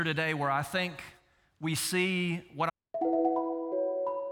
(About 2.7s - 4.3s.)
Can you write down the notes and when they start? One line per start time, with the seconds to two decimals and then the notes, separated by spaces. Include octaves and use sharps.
2.94 E5
3.01 E4 B4 F#5
3.13 E5
3.25 F#5
3.36 B5
3.72 F#4 C#5
4.07 B5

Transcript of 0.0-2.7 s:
today where I think we see what